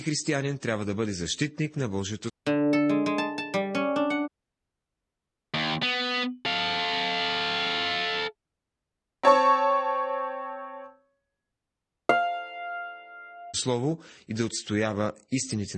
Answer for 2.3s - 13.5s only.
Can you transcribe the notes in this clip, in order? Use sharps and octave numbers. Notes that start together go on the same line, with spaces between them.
D3
A4
G#3
G#3
A5
A5
G3
C#4
D4
F#5
D#2
B3
A4 F5
C4 C#5 A5 C#6
F5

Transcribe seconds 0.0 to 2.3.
християнин трябва да бъде защитник на Божието